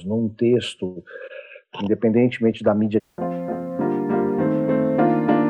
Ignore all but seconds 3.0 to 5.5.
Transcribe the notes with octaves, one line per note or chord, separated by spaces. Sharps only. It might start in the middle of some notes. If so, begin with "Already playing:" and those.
F3 C4 F4
F3 C4 F4
D3 G3 A#3 F4
D3 G3 A#3 F4
D#3 A3 C4
D#3 A3 C4
D#3 A#3 D4 F4
D#3 A#3 D4 F4